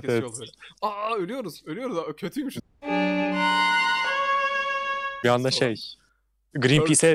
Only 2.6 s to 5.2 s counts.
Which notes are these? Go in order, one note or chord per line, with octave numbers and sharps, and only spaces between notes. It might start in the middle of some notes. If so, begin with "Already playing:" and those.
F#3 D4 G#4
A#5 C6 F#6
C#5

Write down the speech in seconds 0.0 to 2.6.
herkes şey evet. oldu böyle. Aa ölüyoruz. Ölüyoruz. Aa, Kötüymüşüz.